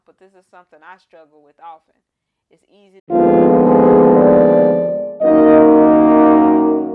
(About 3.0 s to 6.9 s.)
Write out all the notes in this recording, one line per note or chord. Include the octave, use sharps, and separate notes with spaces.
D#2 D3 F3 G#3 B3 F4
G#4
D5
F#2 D#3 A#3 D#4 D#5
D#5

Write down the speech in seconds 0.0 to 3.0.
but this is something I struggle with often. It's easy